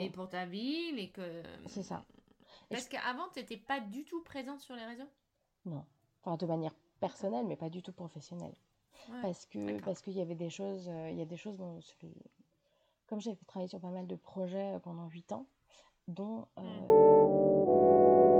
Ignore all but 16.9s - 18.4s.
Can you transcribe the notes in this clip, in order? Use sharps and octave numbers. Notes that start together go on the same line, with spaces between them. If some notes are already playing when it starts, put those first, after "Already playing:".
Already playing: D#2 D3 G3 A4
A1 G2 E3 G#3 F#4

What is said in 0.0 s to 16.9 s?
Et pour ta ville, et que. C'est ça. Parce qu'avant, tu n'étais pas du tout présente sur les réseaux? Non. Enfin, de manière personnelle, mais pas du tout professionnelle. parce que parce qu'il y avait des choses, euh, il y a des choses dont, comme j'ai travaillé sur pas mal de projets euh, pendant 8 ans, dont euh, mm.